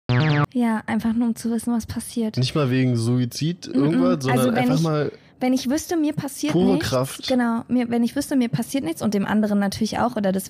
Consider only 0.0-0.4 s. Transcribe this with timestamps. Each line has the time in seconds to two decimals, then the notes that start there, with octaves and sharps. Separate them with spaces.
0.09 B2
0.20 D#3
0.29 D3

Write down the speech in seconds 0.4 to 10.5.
ja, einfach nur um zu wissen, was passiert. Nicht mal wegen Suizid irgendwas, sondern Also einfach ich- mal Wenn ich wüsste, mir passiert Pure nichts. Kraft. Genau, mir, wenn ich wüsste, mir passiert nichts und dem anderen natürlich auch, oder das